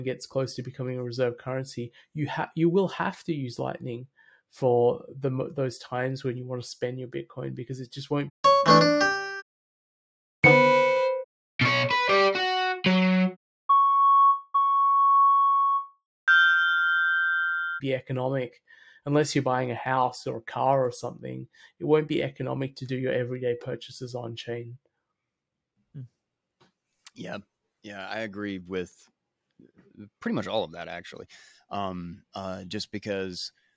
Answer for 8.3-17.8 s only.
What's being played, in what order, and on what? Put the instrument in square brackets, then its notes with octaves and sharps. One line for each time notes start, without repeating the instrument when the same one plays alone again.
[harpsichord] C#5
E3 A3 D4
D4
G4
[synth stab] D3 D#3 B3 [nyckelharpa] B4 [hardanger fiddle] C5 [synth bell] C#7
[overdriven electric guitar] B2 C#5
B4
G3 D5
F#4
F#3
[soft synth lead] C#6
C#6
[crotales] F6 G6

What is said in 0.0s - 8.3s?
gets close to becoming a reserve currency, you have you will have to use Lightning for the those times when you want to spend your Bitcoin because it just won't